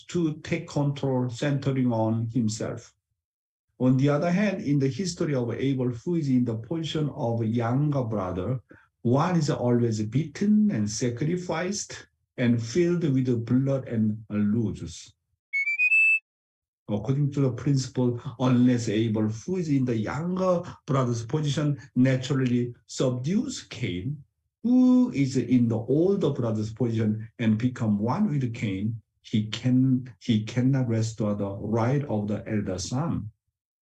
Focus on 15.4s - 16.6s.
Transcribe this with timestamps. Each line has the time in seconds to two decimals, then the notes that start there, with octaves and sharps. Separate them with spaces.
15.53 C#7
15.66 D7
15.78 D#7
15.90 E7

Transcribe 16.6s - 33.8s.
according to the principle, unless Abel, who is in the younger brother's position, naturally subdues Cain, who is in the older brother's position and become one with Cain, he can he cannot restore the right of the elder son.